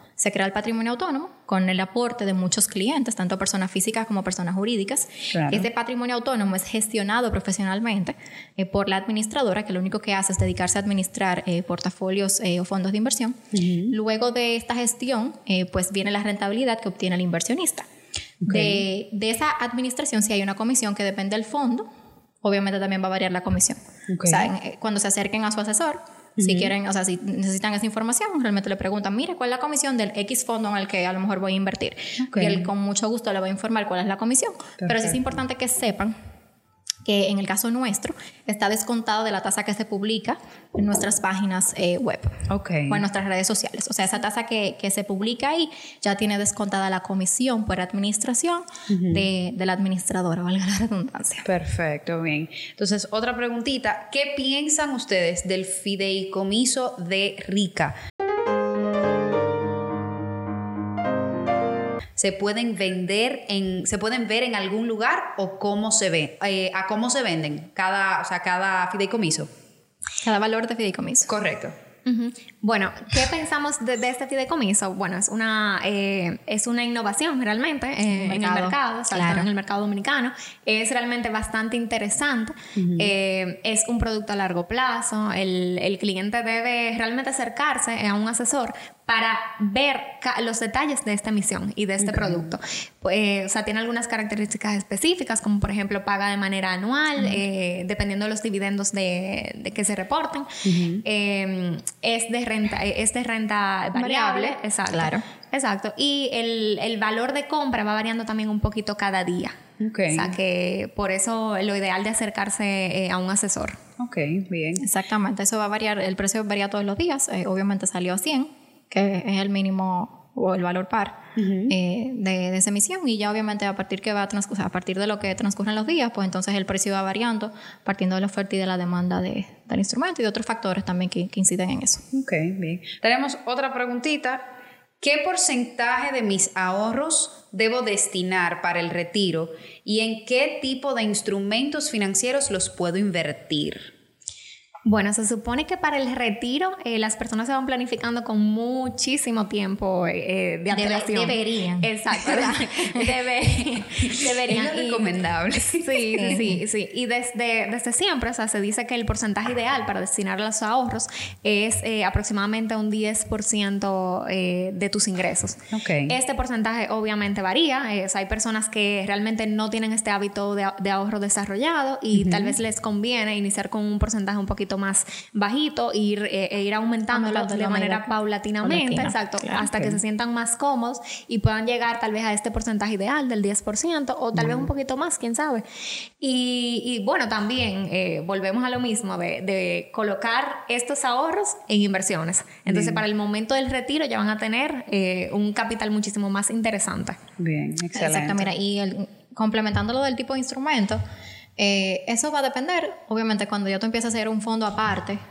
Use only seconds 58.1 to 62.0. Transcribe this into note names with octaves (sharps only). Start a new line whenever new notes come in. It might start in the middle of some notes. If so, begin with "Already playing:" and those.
G4
G#4
A#4
G#3 G#4 C5
G#3
D#5
D5
D3 G#4 C5
G#2 A#4 D5
G#2
G#2
G#2
G#2
G#2
F5
C3 C5 D#5
F3
D5 F5
A#3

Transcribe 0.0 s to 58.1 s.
Se crea el patrimonio autónomo con el aporte de muchos clientes, tanto personas físicas como personas jurídicas. Claro. Ese patrimonio autónomo es gestionado profesionalmente eh, por la administradora, que lo único que hace es dedicarse a administrar eh, portafolios eh, o fondos de inversión. Luego de esta gestión, eh, pues viene la rentabilidad que obtiene el inversionista. De, de esa administración, si hay una comisión que depende del fondo, obviamente también va a variar la comisión. O sea, eh, cuando se acerquen a su asesor, si quieren, o sea, si necesitan esa información, realmente le preguntan, mire, ¿cuál es la comisión del X fondo en el que a lo mejor voy a invertir? Y él con mucho gusto le va a informar cuál es la comisión. Pero sí es importante que sepan que en el caso nuestro está descontado de la tasa que se publica en nuestras páginas eh, web Ok. o en nuestras redes sociales. O sea, esa tasa que, que se publica ahí ya tiene descontada la comisión por administración de, de la administradora, valga la redundancia. Perfecto, bien. Entonces, otra preguntita. ¿Qué piensan ustedes del fideicomiso de Rica?